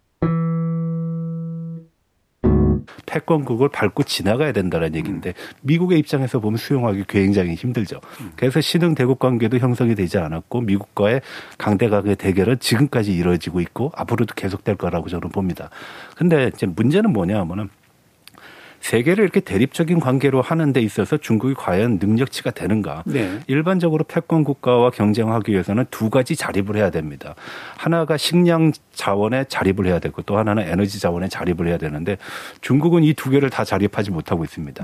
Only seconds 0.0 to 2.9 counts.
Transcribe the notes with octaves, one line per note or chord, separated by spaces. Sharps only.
E3
D2 G#2 B2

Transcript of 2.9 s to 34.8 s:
패권국을 밟고 지나가야 된다는 얘기인데 미국의 입장에서 보면 수용하기 굉장히 힘들죠. 그래서 신흥 대국 관계도 형성이 되지 않았고 미국과의 강대강의 대결은 지금까지 이루어지고 있고 앞으로도 계속 될 거라고 저는 봅니다. 근데 이제 문제는 뭐냐 하면은 세계를 이렇게 대립적인 관계로 하는 데 있어서 중국이 과연 능력치가 되는가? 네. 일반적으로 패권 국가와 경쟁하기 위해서는 두 가지 자립을 해야 됩니다. 하나가 식량 자원에 자립을 해야 되고 또 하나는 에너지 자원에 자립을 해야 되는데 중국은 이 두 개를 다 자립하지 못하고 있습니다.